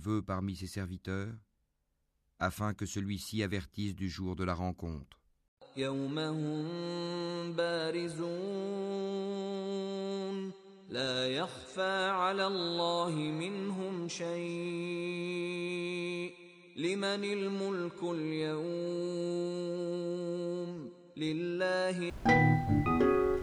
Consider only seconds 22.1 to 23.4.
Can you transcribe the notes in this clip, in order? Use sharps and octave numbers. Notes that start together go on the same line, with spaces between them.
A#2 D#3 B3 G5 B6
G1 A2 D3
E2 D#6
C#4 F#4 G#4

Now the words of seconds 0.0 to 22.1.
veut parmi ses serviteurs, afin que celui-ci avertisse du jour de la rencontre. يوم هم بارزون لا يخفى على الله منهم شيء لمن الملك اليوم لله